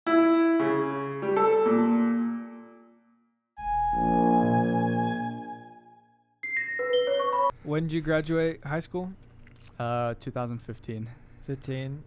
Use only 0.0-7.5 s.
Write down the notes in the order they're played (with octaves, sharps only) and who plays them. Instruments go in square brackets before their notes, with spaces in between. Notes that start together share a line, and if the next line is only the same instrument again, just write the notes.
[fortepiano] E4
C#3
G3
A4
A#2
[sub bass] E1 [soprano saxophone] G#5
[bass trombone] A#1
[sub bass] A#2
[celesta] C7
A#6
B4
G7
C#5
C#6
B5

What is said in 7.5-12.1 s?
When did you graduate high school? Uh, 2015. 15.